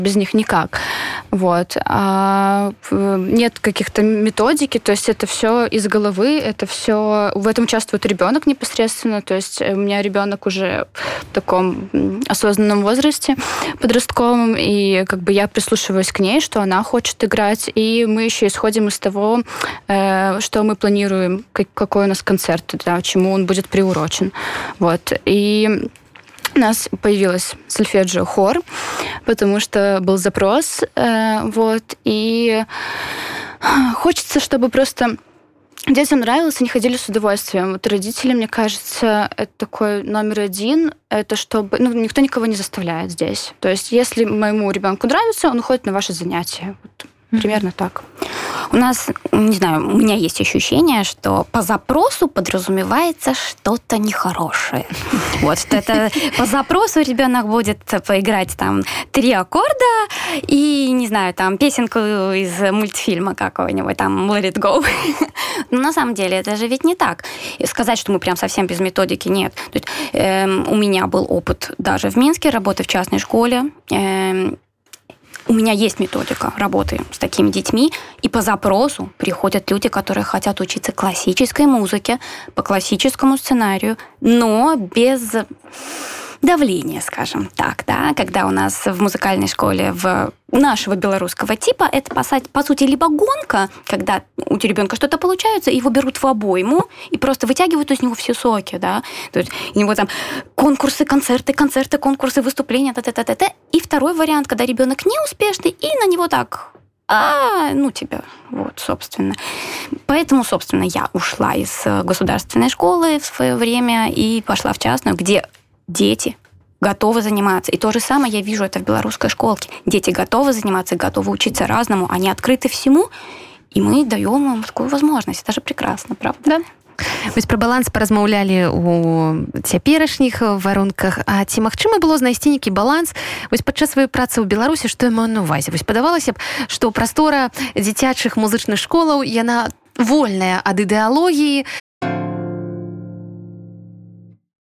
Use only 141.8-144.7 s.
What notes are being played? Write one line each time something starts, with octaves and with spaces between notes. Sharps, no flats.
A2 D3 F3 C4 F4 F#4